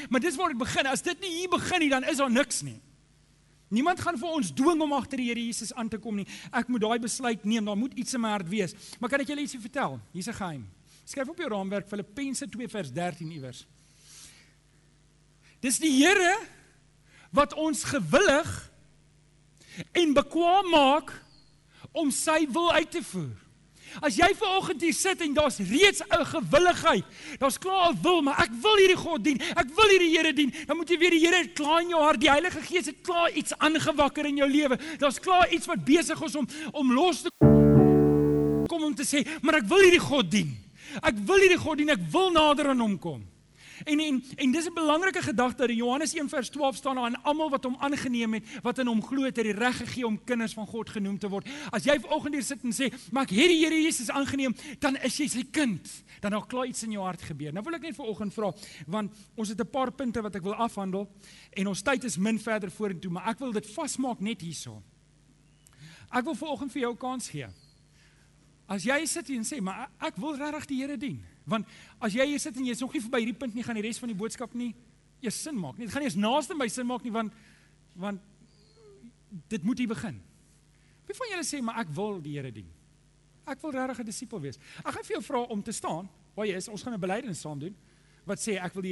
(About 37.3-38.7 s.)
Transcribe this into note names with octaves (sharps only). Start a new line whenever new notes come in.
D2 D3 A3 D4
D2 D3 A3 F#4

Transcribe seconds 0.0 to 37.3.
maar dis waar dit begin. As dit nie hier begin nie, dan is daar niks nie. Niemand gaan vir ons dwing om agter die Here Jesus aan te kom nie. Ek moet daai besluit neem. Daar moet iets in my hart wees. Maar kan ek julle ietsie vertel? Hier's 'n geheim. Skryf op jou raamwerk Filippense 2 vers 13 iewers. Dis die Here wat ons gewillig en bekwam maak om sy wil uit te voer. As jy ver oggend hier sit en daar's reeds 'n gewilligheid, daar's klaar 'n wil, maar ek wil hierdie God dien, ek wil hierdie Here dien, dan moet jy weer die Here klaar in jou hart. Die Heilige Gees het klaar iets aangewakker in jou lewe. Daar's klaar iets wat besig is om om los te